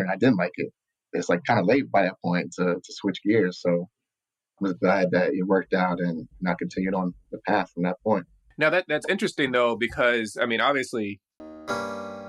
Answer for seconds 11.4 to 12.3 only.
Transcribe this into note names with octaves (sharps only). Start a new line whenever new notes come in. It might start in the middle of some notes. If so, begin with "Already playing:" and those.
Already playing: D#2 D#3
G2 G3 A#3 C#4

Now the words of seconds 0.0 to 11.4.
And I didn't like it. It's like kind of late by that point to, to switch gears. So I was glad that it worked out and I continued on the path from that point. Now that that's interesting though, because I mean, obviously,